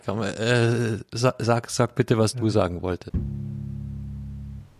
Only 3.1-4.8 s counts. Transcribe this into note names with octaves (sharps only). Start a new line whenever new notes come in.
C#2 G#2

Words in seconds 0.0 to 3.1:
Komm, äh, sag, sag bitte, was du sagen wolltest.